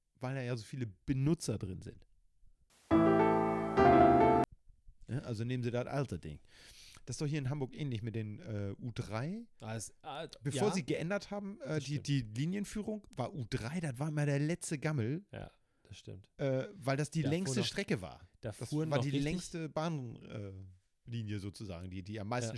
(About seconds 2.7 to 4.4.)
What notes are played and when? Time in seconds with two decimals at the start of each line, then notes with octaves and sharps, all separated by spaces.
2.91 A1 A2 E3 E4
3.06 G4
3.19 A4
3.77 E1 D2 C3 G4
3.85 F4
3.93 E4
4.00 F4
4.20 A4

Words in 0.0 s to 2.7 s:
Weil da ja so viele Benutzer drin sind.